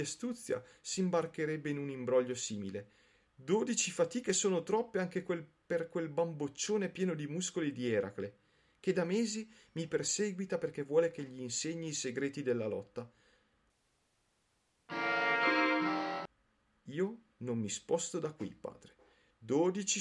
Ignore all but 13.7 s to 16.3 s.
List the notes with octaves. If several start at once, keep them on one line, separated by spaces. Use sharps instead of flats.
E3 A#3 C#4
D#4 C5 C6 E6
F3 G4